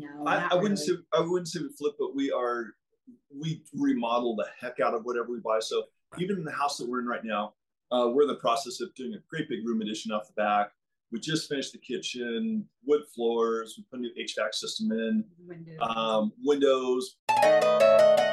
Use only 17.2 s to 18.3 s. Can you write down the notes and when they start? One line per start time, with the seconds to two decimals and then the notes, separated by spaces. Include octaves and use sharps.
17.29 A5
17.36 G#5
17.42 D#3 A3 D#5 F#5
17.62 B4 D#5
17.80 C#5 E5
17.99 D#5 F#5
18.17 D#5 F#5